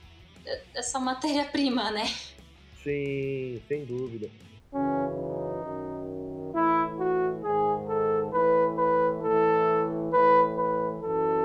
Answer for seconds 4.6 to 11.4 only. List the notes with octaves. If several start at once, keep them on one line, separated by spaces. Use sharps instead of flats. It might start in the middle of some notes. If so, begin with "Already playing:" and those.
F#2 C#3 E3 C#4
D#4
F#2 D#3
A2 E3 E4
F#4
G#2 D#3 G#4
A4
A2 E3 B4
B4
A2 E3 A4
A2 E3 B4
B4
F#2 E3 A4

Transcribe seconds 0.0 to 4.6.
dessa matéria-prima, né? Sim, sem dúvida.